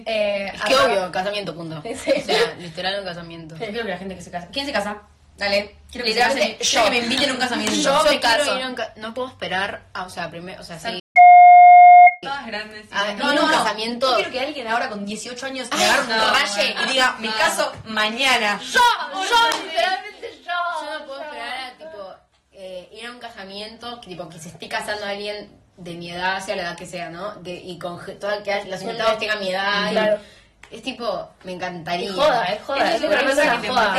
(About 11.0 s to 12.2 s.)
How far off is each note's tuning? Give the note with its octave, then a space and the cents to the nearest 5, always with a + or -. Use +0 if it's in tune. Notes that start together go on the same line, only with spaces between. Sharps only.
F5 +35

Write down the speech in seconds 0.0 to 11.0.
Eh, Es que acá- obvio, casamiento, punto. Sí. O sea, literal un casamiento. Yo quiero que la gente que se casa. ¿Quién se casa? Dale. Quiero que Literalmente, que me inviten a un casamiento. Yo, Yo me me quiero caso. ir a un ca- No puedo esperar. a- o sea, primero. O sea, Están sí.